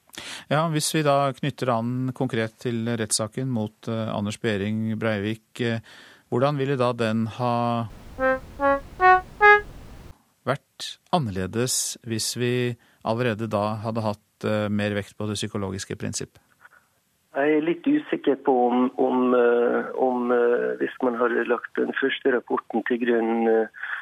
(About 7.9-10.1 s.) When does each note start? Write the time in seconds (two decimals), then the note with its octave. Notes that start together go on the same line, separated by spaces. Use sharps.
8.20 C4
8.61 C#4
9.01 F#4
9.42 G#4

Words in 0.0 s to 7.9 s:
Ja, Hvis vi da knytter an konkret til rettssaken mot uh, Anders Behring Breivik, uh, hvordan ville da den ha